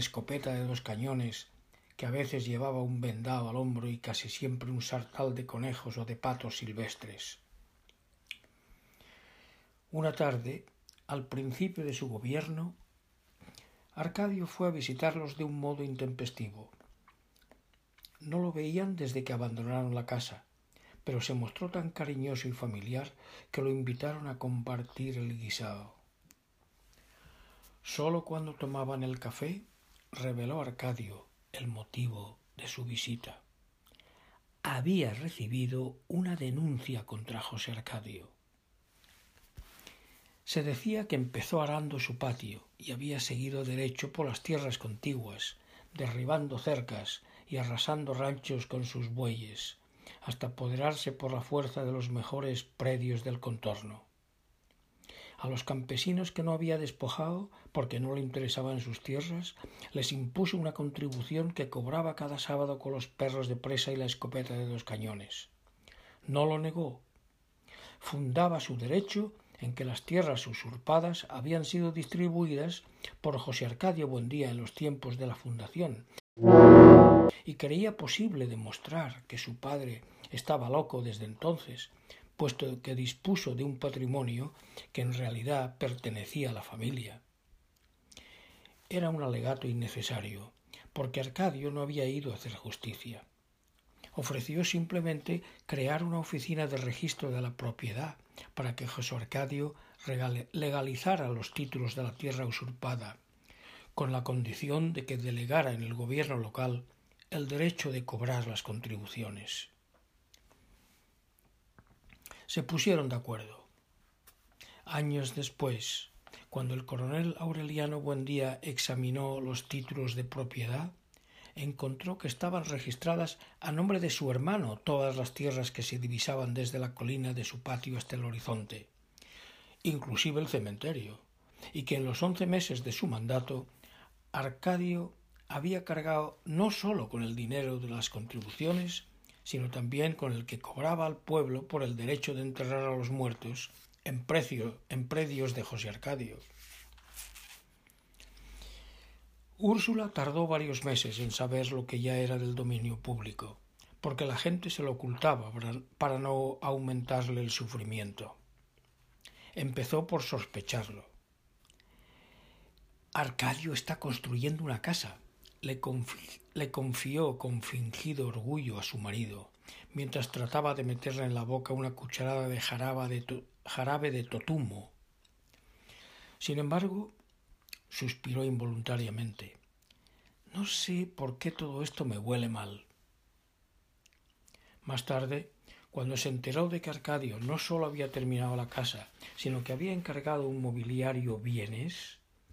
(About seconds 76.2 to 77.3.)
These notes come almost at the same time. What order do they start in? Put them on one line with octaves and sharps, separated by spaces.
A#2 F#3 E3 E2